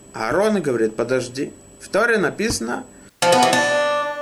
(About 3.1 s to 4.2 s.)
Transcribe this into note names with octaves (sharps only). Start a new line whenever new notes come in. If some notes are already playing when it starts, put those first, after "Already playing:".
F3
B3
E3
D4